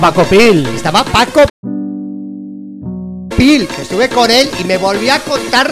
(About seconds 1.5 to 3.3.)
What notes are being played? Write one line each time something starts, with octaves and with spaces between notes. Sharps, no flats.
B2 G3 B3 D4
E2 B2 F#3